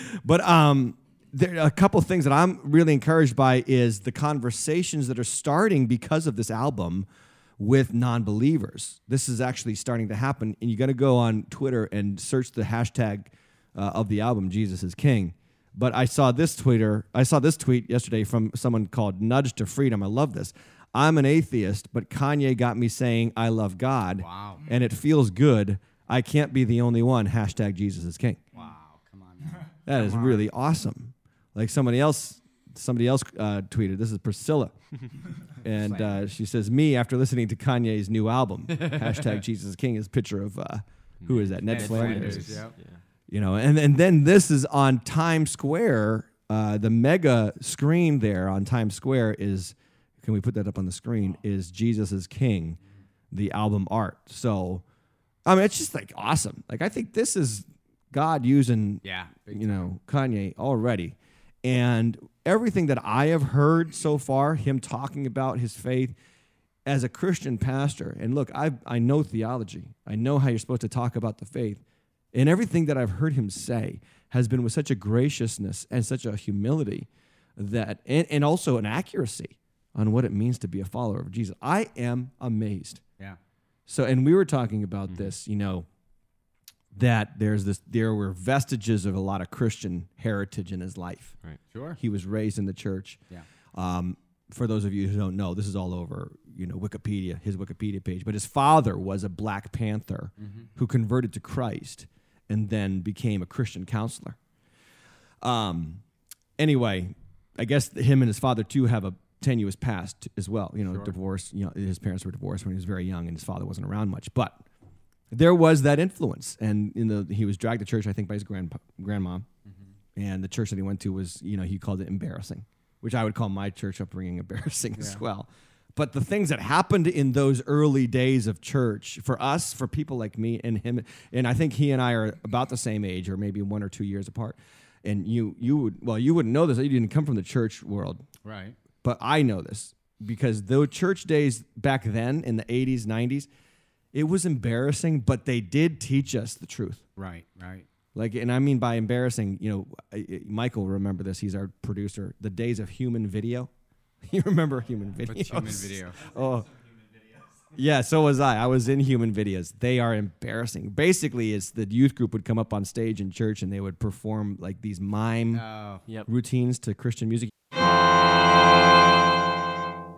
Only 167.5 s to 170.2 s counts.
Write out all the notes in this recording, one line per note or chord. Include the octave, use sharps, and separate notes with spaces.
F2 E3 C5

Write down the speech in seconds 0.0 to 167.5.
But um, there a couple things that I'm really encouraged by is the conversations that are starting because of this album with non-believers. This is actually starting to happen, and you got to go on Twitter and search the hashtag uh, of the album "Jesus is King." But I saw this Twitter. I saw this tweet yesterday from someone called Nudge to Freedom. I love this. I'm an atheist, but Kanye got me saying I love God. Wow. And it feels good. I can't be the only one. Hashtag Jesus is King. Wow. Come on. Now. That is really awesome. Like somebody else, somebody else uh, tweeted. This is Priscilla, and uh, she says, "Me after listening to Kanye's new album." Hashtag Jesus is King is a picture of uh, who is that? Ned, Ned Flanders. Flanders, yep. You know, and and then this is on Times Square. Uh, the mega screen there on Times Square is. Can we put that up on the screen? Is Jesus is King, the album art. So, I mean, it's just like awesome. Like I think this is God using Yeah, big you know Kanye already, And everything that I have heard so far, him talking about his faith as a Christian pastor, and look, I, I know theology, I know how you're supposed to talk about the faith. And everything that I've heard him say has been with such a graciousness and such a humility that, and, and also an accuracy on what it means to be a follower of Jesus. I am amazed. Yeah. So, and we were talking about mm-hmm. this, you know, that there's this, there were vestiges of a lot of Christian heritage in his life. Right. Sure. He was raised in the church. Yeah. Um, for those of you who don't know, this is all over, you know, Wikipedia, his Wikipedia page. But his father was a Black Panther who converted to Christ and then became a Christian counselor. Um, anyway, I guess him and his father too have a tenuous past as well. You know, divorce. You know, his parents were divorced when he was very young, and his father wasn't around much. But there was that influence, and in the he was dragged to church, I think, by his grandpa, grandma, mm-hmm. and the church that he went to was, you know, he called it embarrassing, which I would call my church upbringing embarrassing as well. But the things that happened in those early days of church for us, for people like me and him, and I think he and I are about the same age, or maybe one or two years apart. And you, you would, well, you wouldn't know this. You didn't come from the church world, Right. but I know this because the church days back then in the 80s, 90s, it was embarrassing, but they did teach us the truth. Right. Right. Like, and I mean by embarrassing, you know, I- I- Michael will remember this. He's our producer. The days of human video. You remember human videos? What's human video? Oh, yeah. So was I. I was in human videos. They are embarrassing. Basically, it's the youth group would come up on stage in church and they would perform like these mime Oh. Yep. routines to Christian music.